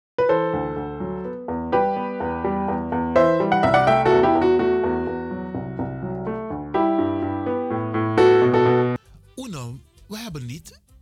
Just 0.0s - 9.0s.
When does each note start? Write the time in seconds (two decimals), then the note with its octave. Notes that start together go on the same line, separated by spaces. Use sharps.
0.18 B4
0.29 E3 A4 C5
0.53 D2
0.76 D2
1.00 F#3
1.25 B3
1.48 E2
1.72 G3 G4 B4
1.96 B3
2.20 E2
2.44 G3
2.68 E2
2.92 E2
3.16 E3 C5 E5
3.40 G3
3.52 F#5
3.63 C2 E5
3.74 D5 F#5
3.87 A3 E5 G5
4.05 F#4 A4
4.12 E2
4.23 E4 G4
4.35 E2
4.42 F#4
4.59 A3 F#4
4.84 E2
5.07 E2
5.31 F#3
5.55 C2
5.79 C2
6.03 F#3
6.27 A3
6.50 D2
6.74 G3 E4 G4
6.98 G2
7.22 G2
7.46 B3
7.70 A2
7.94 A2
8.18 B3 F#4 A4
8.42 B2
8.54 F#4 A4
8.66 B2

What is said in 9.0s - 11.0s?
Uno, we hebben niet